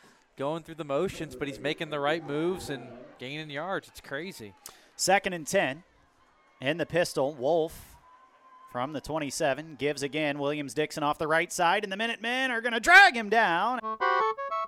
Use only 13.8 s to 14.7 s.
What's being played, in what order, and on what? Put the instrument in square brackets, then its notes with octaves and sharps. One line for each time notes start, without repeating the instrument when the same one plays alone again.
[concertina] A3
F#4 G4 C5 F#5 B5 C6
A4 C#6
C#5
E5 C#6